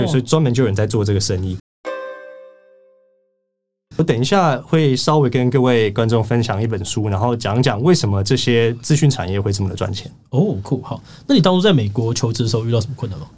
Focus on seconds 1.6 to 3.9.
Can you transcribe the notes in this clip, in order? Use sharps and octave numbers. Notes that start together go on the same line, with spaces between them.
G3 C5 D5